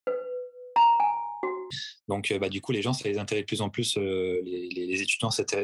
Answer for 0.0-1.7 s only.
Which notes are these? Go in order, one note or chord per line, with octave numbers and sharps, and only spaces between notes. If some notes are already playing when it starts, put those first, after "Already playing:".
B4
A#5
G#5
F#4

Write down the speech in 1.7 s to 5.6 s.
Donc, euh, bah, du coup, les gens, ça les intéressait de plus en plus. Euh, les, étudiants, ça